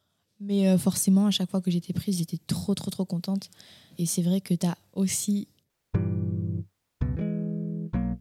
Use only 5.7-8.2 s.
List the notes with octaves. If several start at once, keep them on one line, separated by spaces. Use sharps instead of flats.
G2 A#2 E3 G3
C#2 F#2 B2
E3 G3 G#3
B1 F#3 A#3